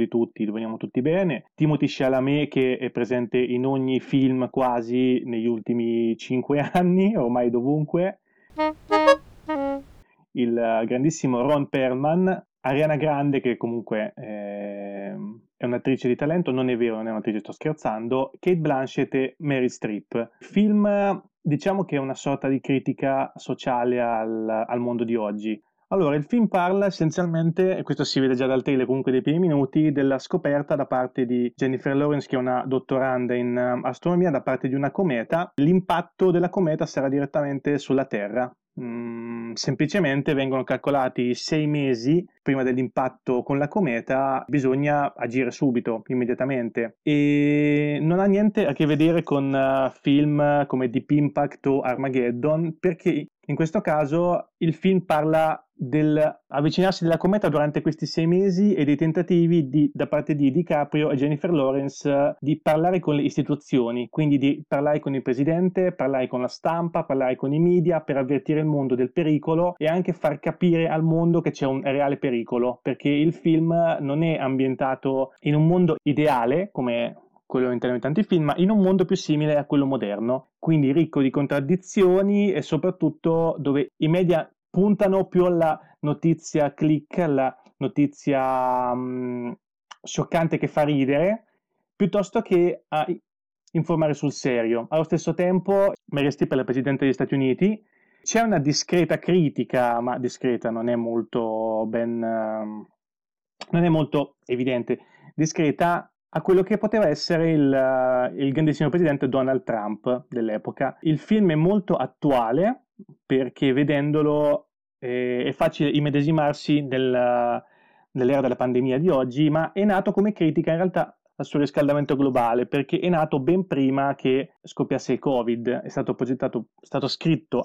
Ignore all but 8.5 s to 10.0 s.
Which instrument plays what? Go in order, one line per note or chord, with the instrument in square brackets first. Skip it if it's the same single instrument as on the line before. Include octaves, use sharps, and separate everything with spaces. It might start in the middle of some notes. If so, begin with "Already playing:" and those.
[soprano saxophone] D#4
[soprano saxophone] D#4 [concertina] G#4
[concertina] C#5
[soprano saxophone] D#4
C#4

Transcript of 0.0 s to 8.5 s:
di tutti, lo vogliamo tutti bene, Timothy Chalamet che è presente in ogni film quasi negli ultimi cinque anni, ormai dovunque,